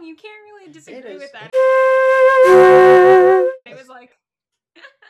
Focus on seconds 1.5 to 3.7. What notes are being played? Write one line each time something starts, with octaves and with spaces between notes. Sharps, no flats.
C5
F#4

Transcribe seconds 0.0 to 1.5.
You can't really disagree is, with that.